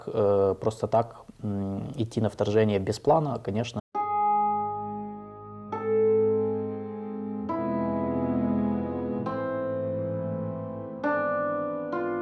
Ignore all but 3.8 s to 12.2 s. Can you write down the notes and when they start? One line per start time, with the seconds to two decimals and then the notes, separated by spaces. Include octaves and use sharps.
3.95 G#1 G#2 G#3 G#4
5.72 G#2 G#3 C4 A4
7.49 F2 C3 G#3 B3 E4
9.26 A1 G#2 E3 A3 C4
11.04 G#1 G#2 E3 B3 D4
11.92 F4